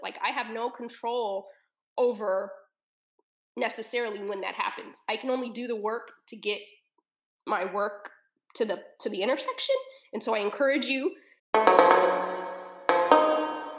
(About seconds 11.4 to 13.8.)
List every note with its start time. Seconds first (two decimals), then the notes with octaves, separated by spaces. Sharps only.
11.54 A3
11.67 F#3
11.79 F3
11.91 F#3
12.89 F3
13.11 D#4